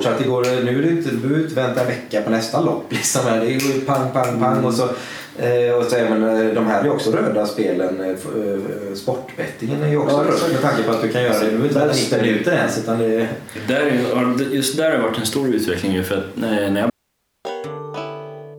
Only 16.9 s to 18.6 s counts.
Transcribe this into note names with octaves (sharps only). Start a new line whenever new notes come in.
B3 G4 A#4 C#5 F5 G5
D3
B3 C#4 E4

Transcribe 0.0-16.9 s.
Så att det går, nu är det inte, du behöver inte vänta en vecka på nästa lopp. Liksom. Det är ju pang, pang, pang. Och så, och så även, eh, de här är också röda spelen. Eh, eh, Sportbettingen är ju också Ja, röd med tanke på att du kan göra det. Du behöver inte vänta 90 minuter ens. Utan det, Där, är- just där har det varit en stor utveckling ju, för att när jag